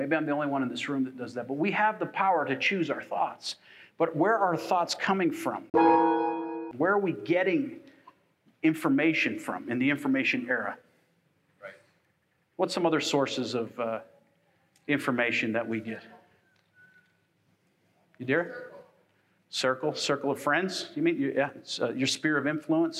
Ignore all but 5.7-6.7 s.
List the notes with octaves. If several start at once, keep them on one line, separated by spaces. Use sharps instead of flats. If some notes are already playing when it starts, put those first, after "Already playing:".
E4 A#4 B4 G#5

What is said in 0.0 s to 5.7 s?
Maybe I'm the only one in this room that does that. But we have the power to choose our thoughts. But where are thoughts coming from?